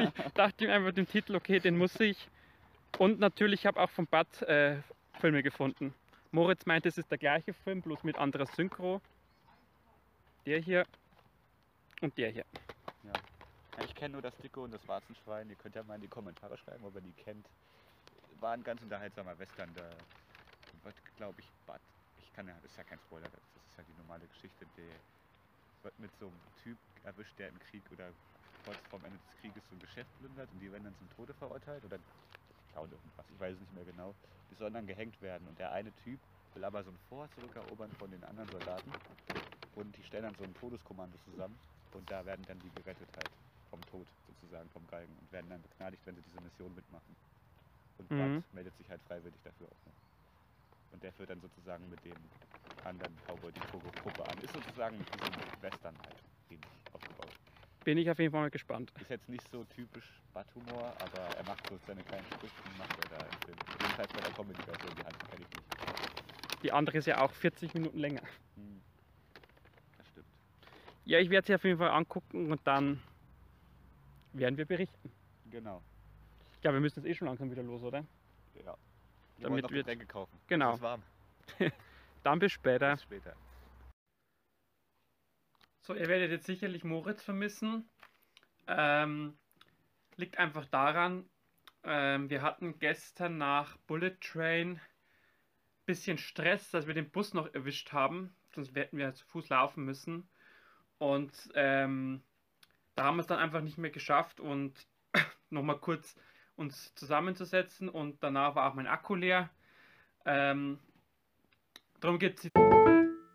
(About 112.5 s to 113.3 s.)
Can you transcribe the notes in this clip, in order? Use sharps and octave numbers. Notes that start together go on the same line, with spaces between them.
G1 A4
A4
E4